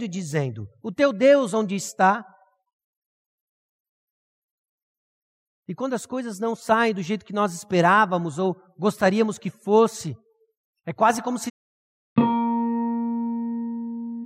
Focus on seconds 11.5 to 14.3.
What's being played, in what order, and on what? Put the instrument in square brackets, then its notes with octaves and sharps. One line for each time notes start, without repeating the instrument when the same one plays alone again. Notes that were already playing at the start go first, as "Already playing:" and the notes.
[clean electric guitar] A#3 A#4